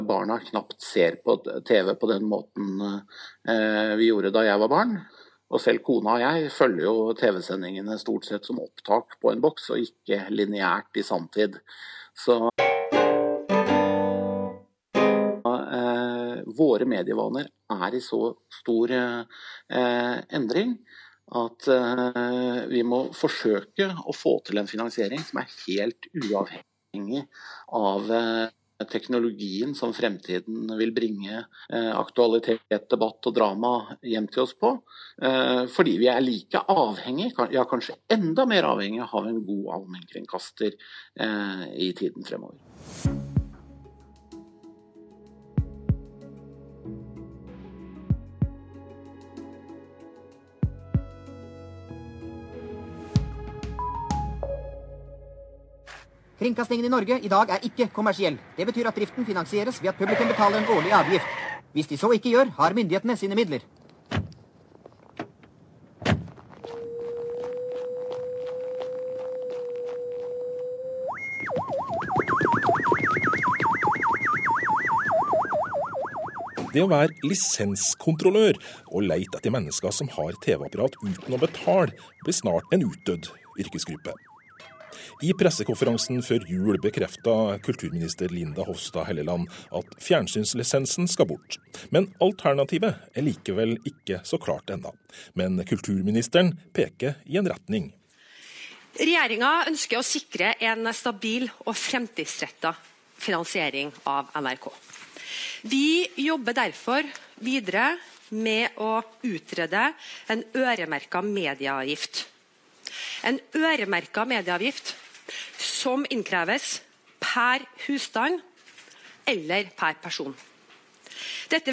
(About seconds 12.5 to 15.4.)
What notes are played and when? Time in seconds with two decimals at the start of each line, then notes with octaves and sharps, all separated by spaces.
12.58 A#4 C#5 E5 F#5 G5 C6
12.92 D4 G4 G#4 A#4 C5 F#5
13.49 G3 B3 A4
13.66 G2 A#3 B3 D4
14.95 G#3 C4 G4 B4 D#5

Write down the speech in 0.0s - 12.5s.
barna knapt ser på TV på den måten eh, vi gjorde da jeg var barn. Og selv kona og jeg følger jo TV-sendingene stort sett som opptak på en boks, og ikke lineært i sanntid. Så